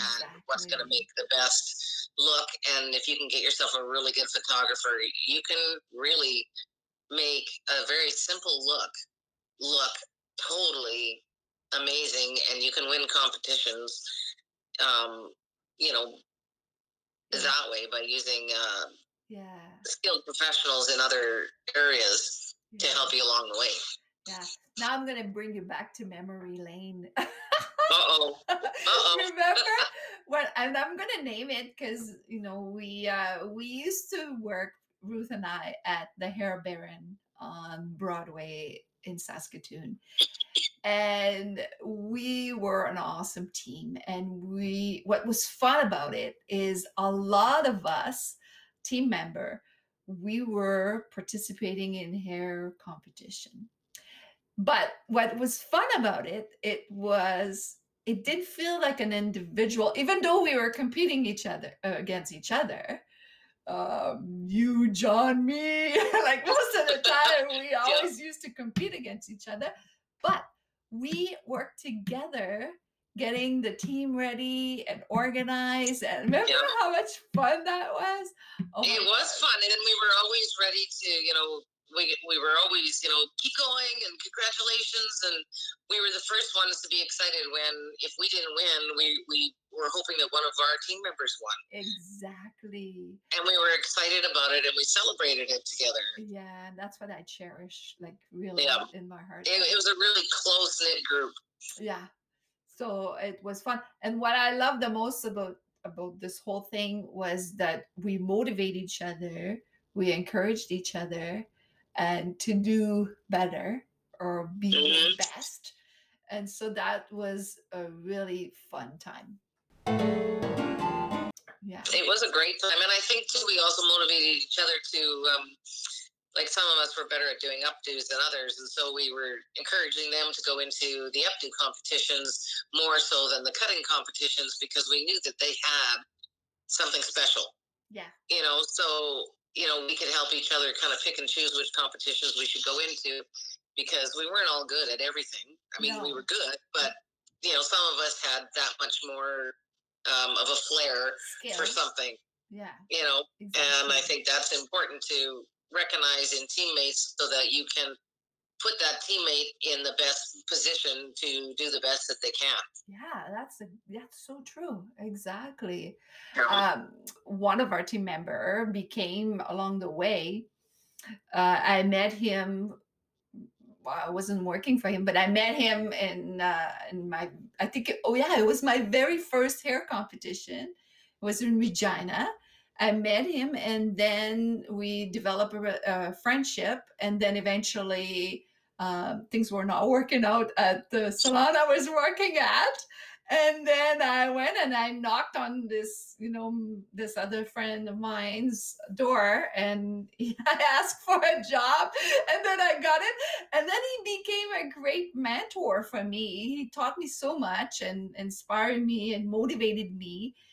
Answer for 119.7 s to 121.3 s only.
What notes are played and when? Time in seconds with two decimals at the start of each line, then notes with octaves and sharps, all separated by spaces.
119.86 A2 A3 A4 B4 F5 F#5
119.99 F#3 A3 G#4 A4 D5
120.42 G#2 D3 D#3 G3 A#4 C#5
120.57 A#3 C#4 D4 F4 G4
120.79 D#2 F3 G#3 G4 A5
121.11 G#3 B3 D4 D#4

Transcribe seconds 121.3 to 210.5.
Yeah. It was a great time. And i think too we also motivated each other to um, like some of us were better at doing updos than others. And so we were encouraging them to go into the updo competitions more so than the cutting competitions because we knew that they had something special. Yeah. You know so you know we could help each other kind of pick and choose which competitions we should go into because we weren't all good at everything. I mean we were good but you know some of us had that much more um, of a flair skill for something yeah. you know? And i think that's important to recognize in teammates so that you can put that teammate in the best position to do the best that they can. Yeah that's a, that's so true. Exactly. Um, one of our team member became along the way. Uh, I met him. I wasn't working for him, but I met him in uh, in my. I think. It, oh yeah, it was my very first hair competition. It was in Regina. I met him, and then we developed a, a friendship, and then eventually um, things were not working out at the salon I was working at and then I went and I knocked on this, you know, this other friend of mine's door, and I asked for a job, and then I got it. And then he became a great mentor for me. He taught me so much and inspired me and motivated me,